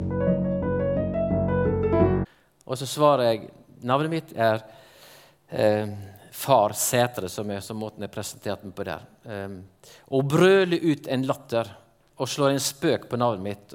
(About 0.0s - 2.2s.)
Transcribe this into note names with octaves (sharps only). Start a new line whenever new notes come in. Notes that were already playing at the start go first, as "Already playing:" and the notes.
Already playing: F#1
B4
C#5
F#2 D#5
C#5
F#1 B4
C#5
F#1 D#5
E5
F#1 E5
B4
F#1 A4
A4
E4
F#1 F#4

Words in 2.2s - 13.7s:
Og så svarer jeg navnet mitt er eh, Far Sætre, som er som måten jeg presenterte meg på der. Eh, og brøler ut en latter og slår en spøk på navnet mitt.